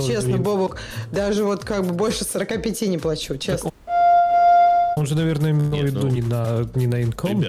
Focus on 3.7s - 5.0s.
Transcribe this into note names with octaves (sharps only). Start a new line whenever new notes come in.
F5
F5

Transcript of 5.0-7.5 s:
он же, наверное, имел в Нет, виду ну, не на, не на ребят,